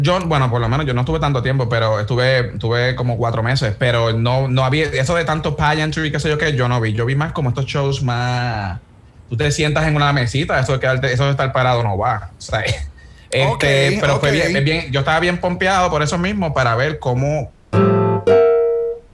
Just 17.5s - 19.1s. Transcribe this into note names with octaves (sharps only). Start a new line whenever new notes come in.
A2 F3 G3 A3
A#4 E5 F#5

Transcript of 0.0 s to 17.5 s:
Yo, bueno, por lo menos yo no estuve tanto tiempo, pero estuve, estuve como cuatro meses. Pero no, no había eso de tanto pageantry, qué sé yo qué, yo no vi. Yo vi más como estos shows más. Tú te sientas en una mesita, eso de, quedarte, eso de estar parado no va. O sea, este, pero fue bien, bien- Yo estaba bien pompeado por eso mismo para ver cómo,